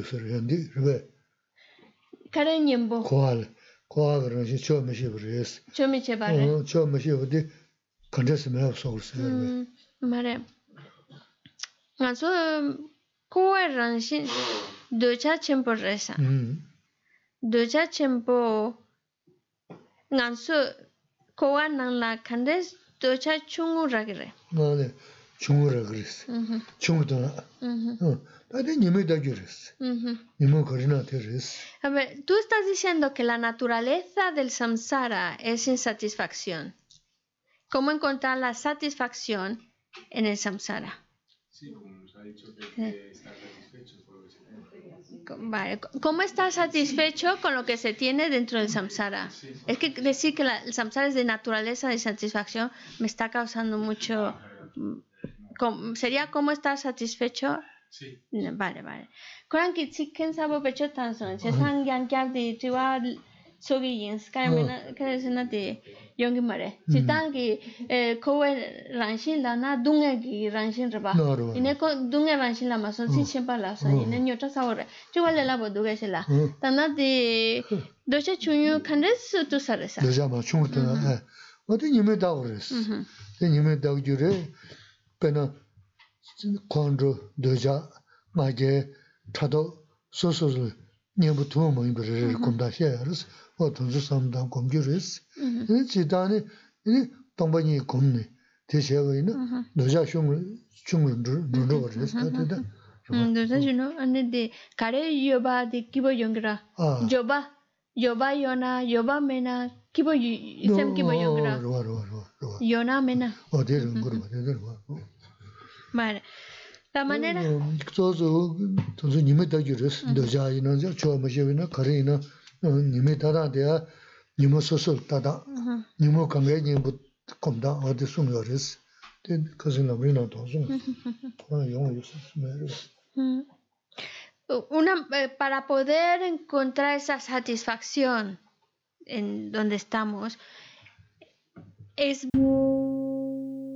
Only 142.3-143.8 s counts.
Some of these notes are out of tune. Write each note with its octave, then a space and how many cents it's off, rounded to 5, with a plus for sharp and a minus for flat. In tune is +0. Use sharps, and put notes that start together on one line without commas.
C4 +45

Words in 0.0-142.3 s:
그런데 그래. Kare nyembo? 고알, 고알은 이제 처음 시버렸어 Cho mi cheba re? 어, 처음 시버데 컨텐츠 매우 소울스. Mm, مره alltså coherrenchin duchachen por reza duchachen po ngansu kowa nangla kandes ducha chungu ragire vale chungu ragiris chungu dona ade nime da giris nime corina teris a ver tú estás diciendo que la naturaleza del samsara es insatisfacción. Cómo encontrar la satisfacción en el samsara? Sí, como nos ha dicho que Sí. hay que estar satisfechos por lo que se tiene. Vale, ¿cómo estar satisfecho con lo que se tiene dentro del samsara? Es que decir que la- el samsara es de naturaleza de insatisfacción me está causando mucho... mm, ¿Sería cómo estar satisfecho? Sí. 네, vale, vale. 그런 게 치킨 사보 배쳐 탄선 세상 양양디 지와 속이 인스카이면 그래서 나디 용기 말해. 지단기 에 코에 란신라나 둥에기 란신르바. 나로. 이네 코 둥에 란신라 마선 신신발라서 이네 녀타 사오래. 지와래라 보두게실라. 응. 단나디 도체 중요 칸데스 투사레사. 여자마 중국도 예. 어디 님에다 그랬어. 음. 그 님에다 그래. 배나 콘로 여자 마게 차도 소소를 nyambu tuwa mo yinpa riri kumda xia ya risi, o tunzu samdaan kumgi risi. Ini mm-hmm. chidani, ini tangpa nyi kumni, te xia wa ina, mm-hmm. doja shungu, shungu dhrundo wa risi, ta tida. Doja shungu, ane de, kare yoba de kibo yongira, ah. yoba, yoba yona, yoba mena, kibo, sem kibo yongira. Yona mena. O, de rungu La manera. Para poder encontrar esa satisfacción en donde estamos es